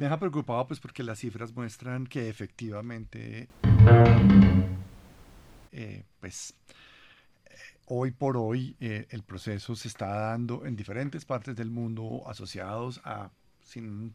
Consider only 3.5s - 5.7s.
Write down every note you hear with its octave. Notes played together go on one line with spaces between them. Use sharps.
A#2
A2
A2
A#2
A2
G2
G2
F#2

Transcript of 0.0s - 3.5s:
me deja preocupado pues porque las cifras muestran que efectivamente